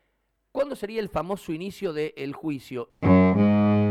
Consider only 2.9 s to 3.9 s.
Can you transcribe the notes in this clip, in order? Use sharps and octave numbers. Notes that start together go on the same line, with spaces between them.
F#2
G#2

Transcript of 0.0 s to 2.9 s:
¿Cuándo sería el famoso inicio del juicio?